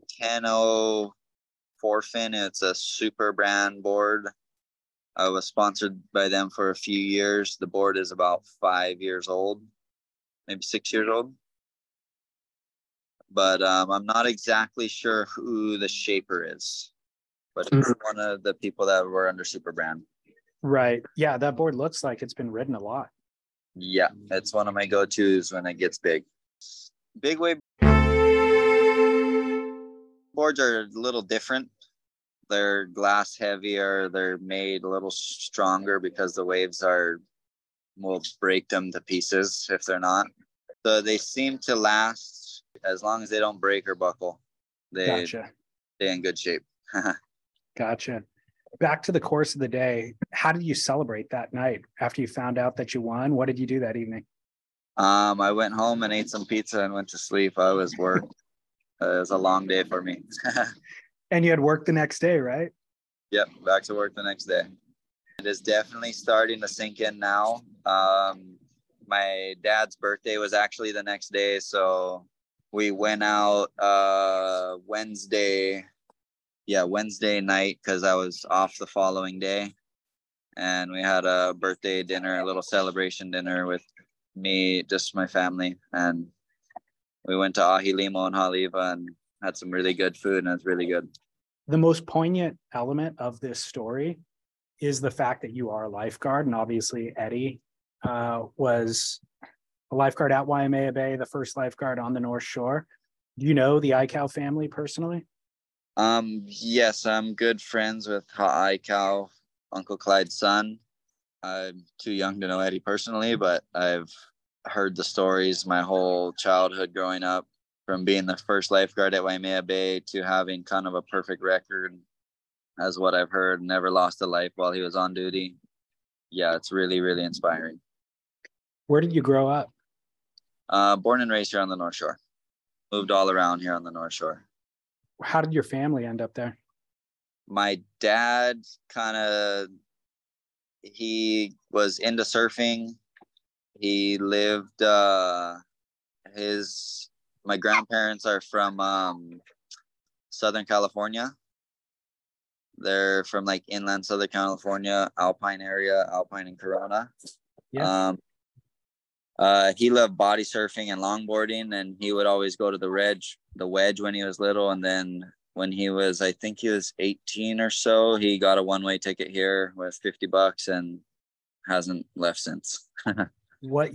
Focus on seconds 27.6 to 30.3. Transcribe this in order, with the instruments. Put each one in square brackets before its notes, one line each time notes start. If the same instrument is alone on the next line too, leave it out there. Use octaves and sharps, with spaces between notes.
[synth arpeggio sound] D2 [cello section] C4 A4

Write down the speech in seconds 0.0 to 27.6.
10 4 fin. It's a super brand board. I was sponsored by them for a few years. The board is about five years old, maybe six years old but um, I'm not exactly sure who the shaper is. But it's mm-hmm. one of the people that were under Super Brand. Right. Yeah, that board looks like it's been ridden a lot. Yeah, it's one of my go-tos when it gets big. Big wave